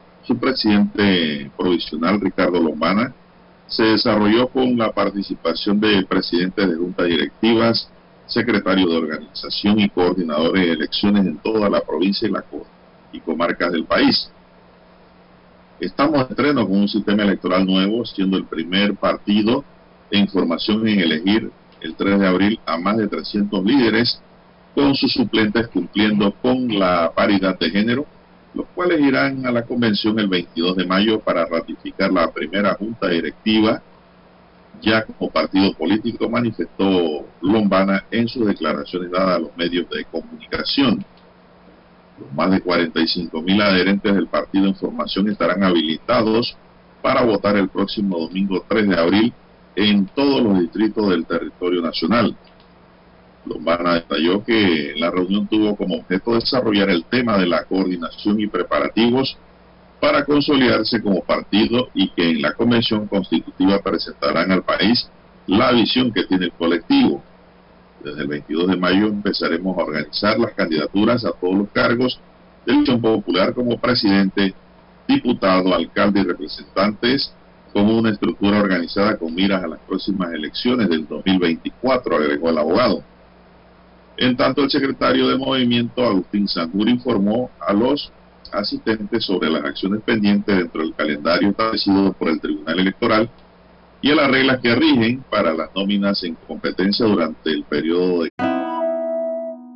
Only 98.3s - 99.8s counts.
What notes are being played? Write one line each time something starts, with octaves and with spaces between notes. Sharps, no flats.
B3 C4 D#4 E4
B5
E5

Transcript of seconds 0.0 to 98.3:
su presidente provisional, Ricardo Lombana, se desarrolló con la participación de presidentes de juntas directivas, secretarios de organización y coordinadores de elecciones en toda la provincia y, la, comarcas del país. Estamos en estreno con un sistema electoral nuevo, siendo el primer partido en formación en elegir el 3 de abril a más de 300 líderes, con sus suplentes cumpliendo con la paridad de género, los cuales irán a la convención el 22 de mayo para ratificar la primera junta directiva. Ya como partido político manifestó Lombana en sus declaraciones dadas a los medios de comunicación. Los más de 45 mil adherentes del partido en formación estarán habilitados para votar el próximo domingo 3 de abril en todos los distritos del territorio nacional. Lombana detalló que la reunión tuvo como objeto desarrollar el tema de la coordinación y preparativos para consolidarse como partido y que en la convención constitutiva presentarán al país la visión que tiene el colectivo. Desde el 22 de mayo empezaremos a organizar las candidaturas a todos los cargos de elección popular como presidente, diputado, alcalde y representantes como una estructura organizada con miras a las próximas elecciones del 2024, agregó el abogado. En tanto, el secretario de Movimiento, Agustín Sandur, informó a los asistentes sobre las acciones pendientes dentro del calendario establecido por el Tribunal Electoral y a las reglas que rigen para las nóminas en competencia durante el periodo de